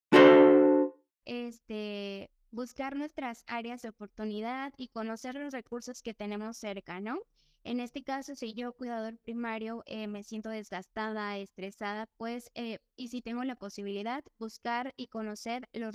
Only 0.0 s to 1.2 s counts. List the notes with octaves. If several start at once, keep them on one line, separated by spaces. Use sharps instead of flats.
D4 F#4 A4 C5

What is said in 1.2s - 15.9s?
este, buscar nuestras áreas de oportunidad y conocer los recursos que tenemos cerca, ¿no? En este caso, si yo, cuidador primario, eh, me siento desgastada, estresada, pues, eh, y si tengo la posibilidad, buscar y conocer los